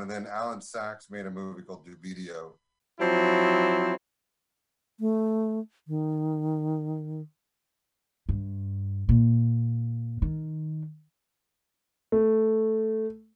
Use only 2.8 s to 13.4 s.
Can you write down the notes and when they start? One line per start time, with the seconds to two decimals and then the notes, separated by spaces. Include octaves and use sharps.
3.00 F3 F#3 C4 E4
5.00 A3
5.88 D#3
8.29 G2
9.09 A#2
10.22 D#3
12.12 A3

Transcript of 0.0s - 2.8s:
And then Alan Sacks made a movie called Du-beat-e-o,